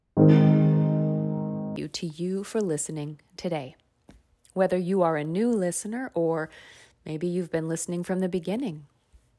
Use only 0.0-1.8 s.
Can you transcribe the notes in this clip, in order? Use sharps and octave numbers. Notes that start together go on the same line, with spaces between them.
D#3 G#3 C4 D#4 A#4